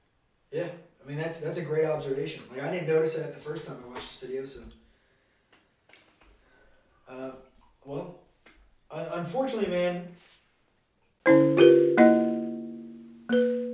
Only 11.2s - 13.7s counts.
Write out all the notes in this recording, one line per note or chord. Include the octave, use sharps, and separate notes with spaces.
D3 C#4 E4 C5
F4 G4 A#4 B4
A#3 E4 D#5 F#5
A#3 B4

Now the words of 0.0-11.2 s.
Yeah, I mean that's that's a great observation. Like I didn't notice that the first time I watched this video. So, uh, well, un- unfortunately, man,